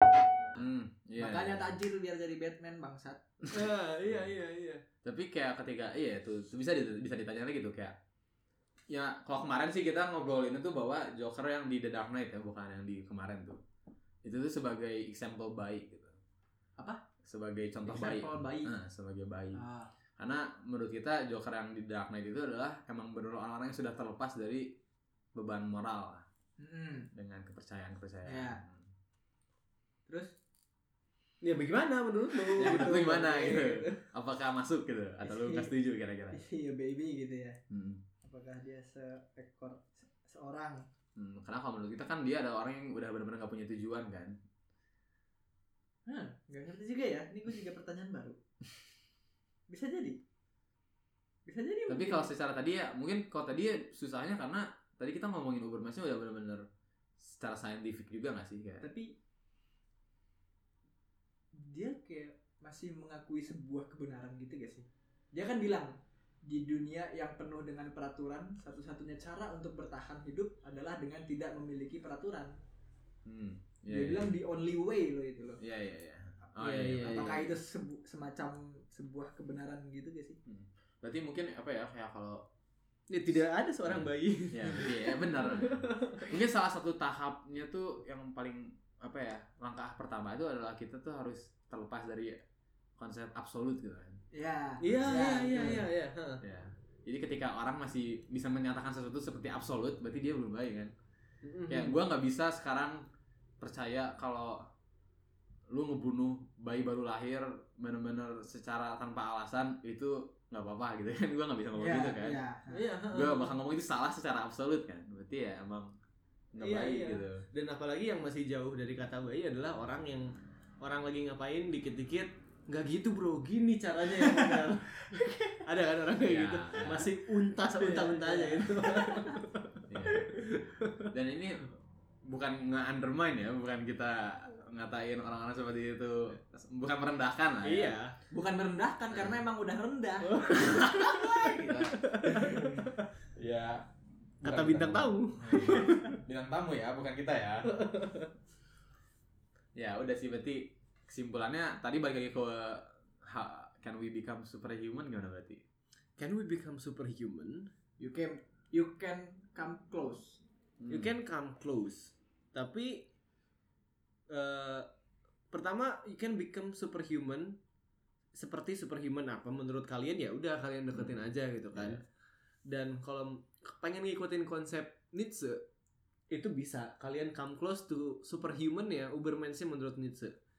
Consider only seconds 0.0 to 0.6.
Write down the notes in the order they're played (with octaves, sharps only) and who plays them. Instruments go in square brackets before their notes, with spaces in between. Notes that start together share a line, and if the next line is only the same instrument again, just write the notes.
[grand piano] F#5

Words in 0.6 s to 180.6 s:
Hmm, iya, makanya iya. tajir biar jadi Batman bangsat Ah, iya iya iya. Tapi kayak ketika iya itu itu bisa bisa ditanya lagi tuh kayak ya kalau kemarin sih kita ngobrolin itu bahwa Joker yang di The Dark Knight ya bukan yang di kemarin tuh. Itu tuh sebagai example baik gitu. Apa? Sebagai contoh baik. Example baik. Nah, sebagai baik. ah, Karena menurut kita Joker yang di Dark Knight itu adalah emang benar orang-orang yang sudah terlepas dari beban moral lah, mm. dengan kepercayaan-kepercayaan. Ya. terus Ya bagaimana menurut lu? Ya, lu gimana gitu? Apakah masuk gitu? Atau lu nggak setuju kira-kira? iya baby gitu ya Hmm. apakah dia seekor se- seorang Hmm, karena kalau menurut kita kan dia ada orang yang udah benar-benar nggak punya tujuan kan. Hah, nggak ngerti juga ya ini gue juga pertanyaan baru bisa jadi bisa jadi Tapi mungkin. kalau secara tadi ya mungkin kalau tadi ya susahnya karena tadi kita ngomongin Ubermensch udah benar-benar secara saintifik juga nggak sih kayak. tapi dia kayak masih mengakui sebuah kebenaran gitu gak sih dia kan bilang di dunia yang penuh dengan peraturan satu-satunya cara untuk bertahan hidup adalah dengan tidak memiliki peraturan Hmm. dia Iya, iya. bilang the only way loh itu loh Iya, iya, iya. Oh, Iya, iya, iya. apakah itu sebu- semacam sebuah kebenaran gitu gak sih Berarti mungkin apa ya kayak kalau Ya, tidak ada seorang bayi. ya, iya benar. mungkin salah satu tahapnya tuh yang paling apa ya langkah pertama itu adalah kita tuh harus terlepas dari konsep absolut gitu kan. ya Iya, ya, iya, iya, iya, iya. Hah. Ya. Jadi ketika orang masih bisa menyatakan sesuatu seperti absolut, berarti dia belum baik kan. Kayak gua nggak bisa sekarang percaya kalau lu ngebunuh bayi baru lahir bener-bener secara tanpa alasan itu nggak apa-apa gitu kan gua nggak bisa ngomong ya, gitu kan ya. Iya, gue bakal ngomong itu salah secara absolut kan berarti ya emang nggak Iya, baik iya. gitu Dan apalagi yang masih jauh dari kata bayi adalah orang yang orang lagi ngapain dikit-dikit nggak gitu bro, gini caranya yang benar. ada kan orang kayak Iya, gitu, iya. masih unta seunta-untanya Iya, itu. Iya. dan ini bukan nge-undermine ya bukan kita ngatain orang-orang seperti itu. Bukan merendahkan lah ya. Iya. bukan merendahkan karena emang udah rendah. Ya Kata bintang tamu. bintang tamu ya bukan kita ya. Ya udah sih berarti kesimpulannya tadi balik lagi ke can we become superhuman gimana berarti? Can we become superhuman? you can you can come close. You can come close. Tapi eh pertama you can become superhuman seperti superhuman apa menurut kalian ya udah kalian deketin aja gitu kan. Iya. Dan kalau pengen ngikutin konsep Nietzsche itu bisa kalian come close to superhuman ya Ubermensch menurut Nietzsche.